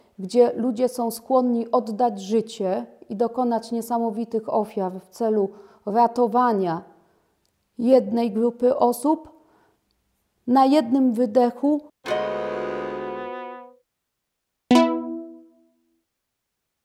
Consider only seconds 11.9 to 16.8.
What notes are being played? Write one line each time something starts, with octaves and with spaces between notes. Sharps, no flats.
D2 G#3 B3 F4 F#4 B4 C5 D#5
B3 E4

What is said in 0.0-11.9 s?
gdzie ludzie są skłonni oddać życie i dokonać niesamowitych ofiar w celu ratowania jednej grupy osób, na jednym wydechu